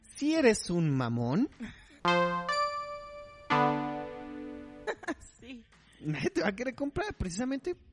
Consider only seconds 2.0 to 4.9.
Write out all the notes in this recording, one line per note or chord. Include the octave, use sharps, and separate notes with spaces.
F3 C5
D5 D7
D3 B3 D4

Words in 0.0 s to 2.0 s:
Si eres un mamón,